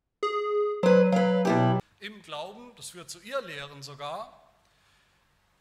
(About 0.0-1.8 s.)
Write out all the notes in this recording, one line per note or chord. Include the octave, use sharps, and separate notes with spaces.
G#4
F#3 B4 C5
F#3 B4 F5
B2 E4 G4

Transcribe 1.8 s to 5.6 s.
im Glauben, das führt zu Irrlehren sogar.